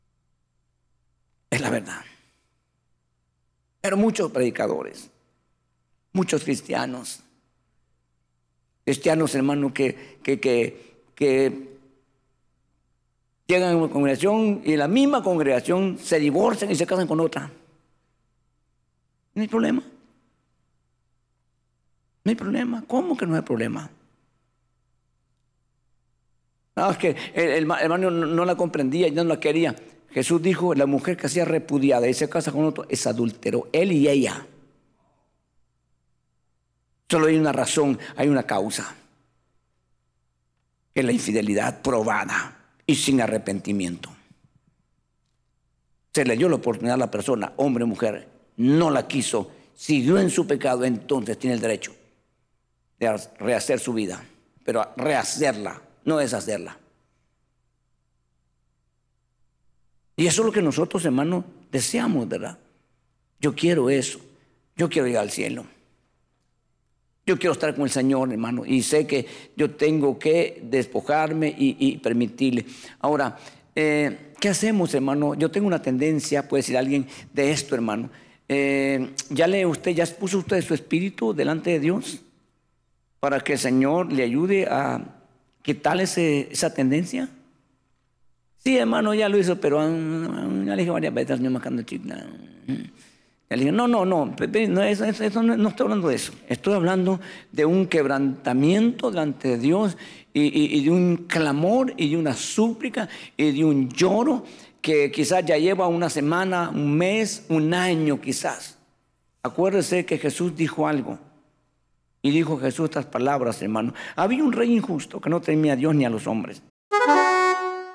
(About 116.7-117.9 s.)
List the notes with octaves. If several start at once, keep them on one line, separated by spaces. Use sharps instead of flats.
G#4
B4
D4
F#4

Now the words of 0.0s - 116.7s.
Es la verdad. Pero muchos predicadores, muchos cristianos, cristianos hermanos que, que, que, que llegan a una congregación y en la misma congregación se divorcian y se casan con otra. No hay problema. No hay problema. ¿Cómo que no hay problema? Ah, es que el, hermano no, la comprendía y no la quería. Jesús dijo, la mujer que hacía repudiada y se casa con otro es adúltero, él y ella. Solo hay una razón, hay una causa. Es la infidelidad probada y sin arrepentimiento. Se le dio la oportunidad a la persona, hombre o mujer, no la quiso, siguió en su pecado, entonces tiene el derecho de rehacer su vida, pero rehacerla, no deshacerla. Y eso es lo que nosotros, hermanos, deseamos, ¿verdad? Yo quiero eso. Yo quiero ir al cielo. Yo quiero estar con el Señor, hermano, y sé que yo tengo que despojarme y, permitirle. Ahora, eh, ¿qué hacemos, hermano? Yo tengo una tendencia, puede decir alguien, de esto, hermano. Eh, ¿Ya lee usted, ya puso usted su espíritu delante de Dios para que el Señor le ayude a quitarle esa tendencia? Sí, hermano, ya lo hizo, pero ya le dije varias veces, señor Macando Chicla no, no, no, no, eso, no, estoy hablando de eso. Estoy hablando de un quebrantamiento delante de Dios y, de un clamor y de una súplica y de un lloro que quizás ya lleva una semana, un mes, un año quizás. Acuérdese que Jesús dijo algo. Y dijo Jesús estas palabras, hermano. Había un rey injusto que no temía a Dios ni a los hombres.